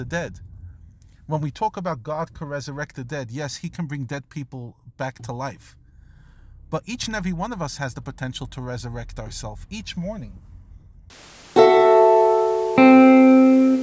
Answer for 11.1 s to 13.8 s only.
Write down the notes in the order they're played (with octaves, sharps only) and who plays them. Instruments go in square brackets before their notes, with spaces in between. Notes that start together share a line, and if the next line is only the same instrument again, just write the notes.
[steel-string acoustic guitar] F#4 A4 E5
[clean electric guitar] C4